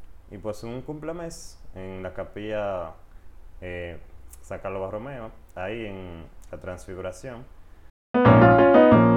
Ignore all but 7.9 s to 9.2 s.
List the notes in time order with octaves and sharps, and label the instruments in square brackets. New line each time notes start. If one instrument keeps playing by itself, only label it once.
[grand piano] B3
A#1 G#2 F3 A#3 C#4
C#4 F4
C#4 F4
B3 D#4
A#1 F3 A#3 C#4